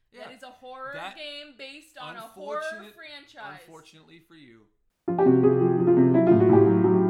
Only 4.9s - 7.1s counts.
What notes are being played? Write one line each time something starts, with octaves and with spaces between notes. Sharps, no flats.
F3 F4
G4
C3 F#4
C3 G#4
F3
F3
F4
C3
F#3 E4
A2 F4
F#4
A2 G4
F#3
F#3